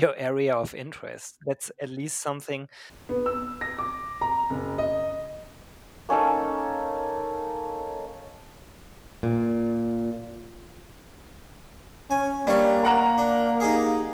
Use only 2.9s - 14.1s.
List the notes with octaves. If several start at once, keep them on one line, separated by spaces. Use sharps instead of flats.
B3
E6
A#6
D6
A#5
F#1
D#5
A#3 C#4 D#4 A4
A#2
C#4 G#5
G3 A#3 D4 C#5
A#4 F#5 A#5
D4
D#4 G4 G#4